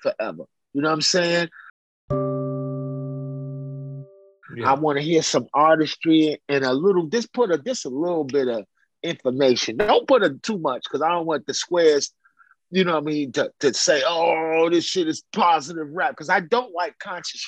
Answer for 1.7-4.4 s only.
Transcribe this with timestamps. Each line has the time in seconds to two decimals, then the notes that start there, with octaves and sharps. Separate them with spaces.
2.10 C#3 C4 G4 D5 D6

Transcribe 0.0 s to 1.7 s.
forever. You know what I'm saying?